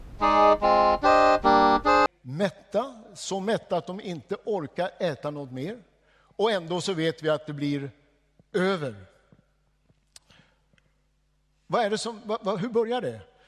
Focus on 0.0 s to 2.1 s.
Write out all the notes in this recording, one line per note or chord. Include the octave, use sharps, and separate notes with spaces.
G#3 D#4 G#4 D5
G#3 C4 F4
D4 G4 C5 D#5
G3 A#3 D4
D4 G#4 C5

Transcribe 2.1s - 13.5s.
mätta, så mätta att de inte orkar äta något mer. Och ändå så vet vi att det blir över. Vad är det som, vad, hur börjar det?